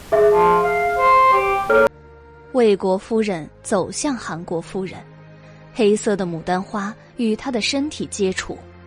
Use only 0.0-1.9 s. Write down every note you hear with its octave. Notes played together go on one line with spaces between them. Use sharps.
G#4 E5
F3
F5
C5
G4
A#3 A4 C#5 F6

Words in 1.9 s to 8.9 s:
魏国夫人走向韩国夫人，黑色的牡丹花与她的身体接触，